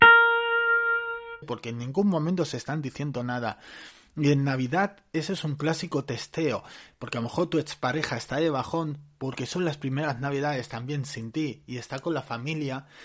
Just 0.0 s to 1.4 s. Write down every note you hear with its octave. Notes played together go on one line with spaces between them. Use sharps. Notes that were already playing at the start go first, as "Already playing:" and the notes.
A#4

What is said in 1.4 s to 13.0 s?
Porque en ningún momento se están diciendo nada. Y en Navidad ese es un clásico testeo, porque a lo mejor tu expareja está de bajón porque son las primeras Navidades también sin ti y está con la familia